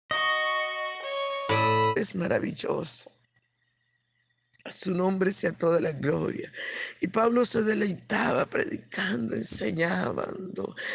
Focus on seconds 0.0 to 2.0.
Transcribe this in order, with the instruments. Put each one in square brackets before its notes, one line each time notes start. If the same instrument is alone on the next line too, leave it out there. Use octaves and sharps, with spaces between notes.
[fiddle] F#4 C#6 [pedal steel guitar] D#5
[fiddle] C#5
[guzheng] A2 D5 [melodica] B5 [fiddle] D#6 E6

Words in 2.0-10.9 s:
es maravilloso. A su nombre sea toda la gloria. Y Pablo se deleitaba predicando, enseñando,